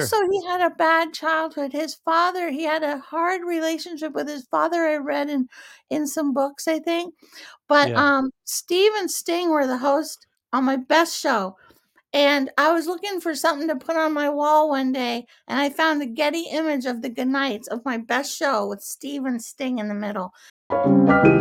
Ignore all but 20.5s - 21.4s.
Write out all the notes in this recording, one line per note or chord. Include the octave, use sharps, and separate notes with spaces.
C#5 F5 B5
C#3 G3 C4
B4 D#5 G5 D6 F6 B6
C#2 E3 G4 G#4 D#7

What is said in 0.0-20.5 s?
Also, he had a bad childhood. His father, he had a hard relationship with his father. I read in in some books, I think. But Yeah. um, Steve and Sting were the host on my best show, and I was looking for something to put on my wall one day, and I found the Getty image of the good nights of my best show with Steve and Sting in the middle.